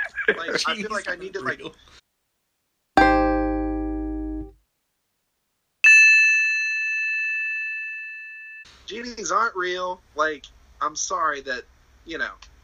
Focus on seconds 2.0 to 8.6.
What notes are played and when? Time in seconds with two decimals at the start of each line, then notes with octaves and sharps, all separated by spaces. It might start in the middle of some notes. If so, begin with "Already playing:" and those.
2.97 G#1 D#4 G4 C5 G#6
5.84 A6 E7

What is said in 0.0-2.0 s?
Like I feel like I need to like Real.